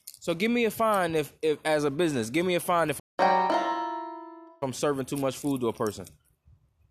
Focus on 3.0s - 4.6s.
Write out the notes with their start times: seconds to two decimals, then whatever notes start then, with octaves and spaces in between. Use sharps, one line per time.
3.19 F#3 G3 G5
3.50 E4 F4 A#5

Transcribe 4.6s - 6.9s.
I'm serving too much food to a person.